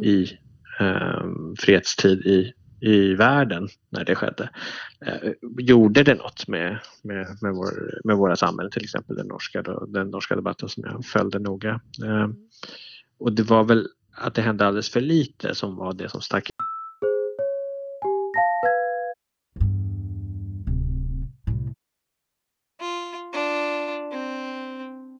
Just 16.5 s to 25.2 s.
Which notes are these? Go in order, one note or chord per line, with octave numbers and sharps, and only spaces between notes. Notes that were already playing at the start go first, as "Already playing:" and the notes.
E6
G#4 C5
C#5
G4 G#5
F5 A5 A#6
B4 F5 G#6
E2 G2
D1 C3
C2 A2
F4
D4 F4
C4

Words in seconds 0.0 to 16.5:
i fredstid i i världen när det skedde. Eh, gjorde det något med, med, med, vår, med våra samhällen, till exempel den norska, den norska debatten som jag följde noga. Eh, och det var väl att det hände alldeles för lite som var det som stack